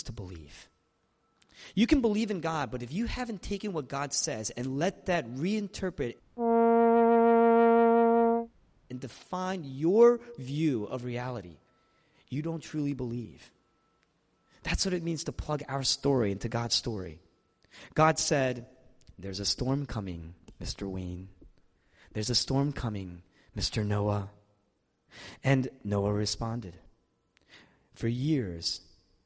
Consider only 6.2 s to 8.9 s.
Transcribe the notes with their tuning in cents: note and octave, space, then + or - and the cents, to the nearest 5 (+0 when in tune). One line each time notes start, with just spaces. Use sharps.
A#3 -15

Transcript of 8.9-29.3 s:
and define your view of reality, you don't truly believe. That's what it means to plug our story into God's story. God said, There's a storm coming, Mr. Wayne. There's a storm coming, Mr. Noah. And Noah responded. For years,